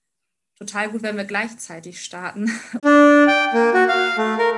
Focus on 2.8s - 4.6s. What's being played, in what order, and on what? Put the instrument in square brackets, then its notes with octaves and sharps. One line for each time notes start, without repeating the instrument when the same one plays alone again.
[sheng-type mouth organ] D4
G5
A#3
F#4
F5
A3
A#4